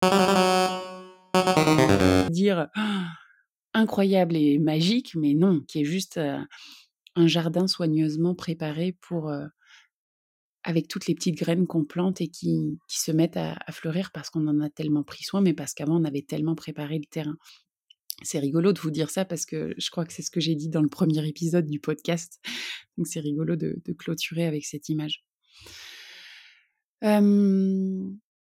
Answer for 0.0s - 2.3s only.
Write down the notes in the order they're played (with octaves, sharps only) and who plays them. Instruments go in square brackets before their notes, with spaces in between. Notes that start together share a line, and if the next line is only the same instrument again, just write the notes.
[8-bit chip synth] F#3
G3
F#3
G3
F#3
F#3
F#3
D#3
D#3
C3
G2
F#2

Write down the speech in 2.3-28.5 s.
dire incroyable et magique, mais non, qui est juste euh, un jardin soigneusement préparé pour euh, avec toutes les petites graines qu'on plante et qui, qui se mettent à, fleurir parce qu'on en a tellement pris soin, mais parce qu'avant on avait tellement préparé le terrain. C'est rigolo de vous dire ça parce que je crois que c'est ce que j'ai dit dans le premier épisode du podcast. Donc c'est rigolo de, de, clôturer avec cette image. Euh,